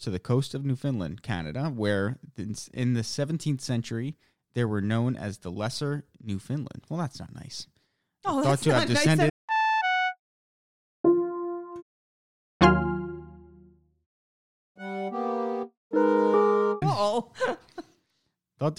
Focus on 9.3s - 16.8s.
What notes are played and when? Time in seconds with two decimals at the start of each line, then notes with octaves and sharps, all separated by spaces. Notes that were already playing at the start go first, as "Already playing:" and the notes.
9.50 A5
9.83 F#5
11.04 F4
12.61 D#2 F#3 F4 G#5 C6 F6
14.78 G3 F#5
15.11 A#3 B3 G4
15.93 G#3 D#4 A#4 B4
16.34 G#4 D6